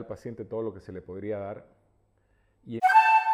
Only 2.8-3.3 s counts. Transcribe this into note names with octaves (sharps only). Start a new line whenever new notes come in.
F#5
G6
A5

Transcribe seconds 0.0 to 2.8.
al paciente todo lo que se le podría dar, y